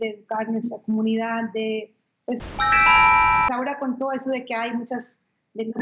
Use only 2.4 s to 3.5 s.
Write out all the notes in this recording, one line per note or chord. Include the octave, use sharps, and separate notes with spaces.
G#5 E6 G6 A#6
G6 G#6 A#6 B6 D7 E7
A5 B5 D7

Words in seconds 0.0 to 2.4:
de educar nuestra comunidad, de, pues